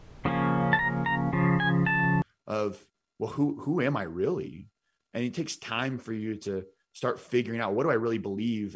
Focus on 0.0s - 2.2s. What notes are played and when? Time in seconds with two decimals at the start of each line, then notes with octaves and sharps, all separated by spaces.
0.25 C#3 F3 A#3 C#4
0.73 A5
0.79 A#5
1.06 A#5
1.33 C#3 F3
1.60 G#5
1.86 A5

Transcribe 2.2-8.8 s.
of well who who am i really? And it takes time for you to start figuring out what do I really believe?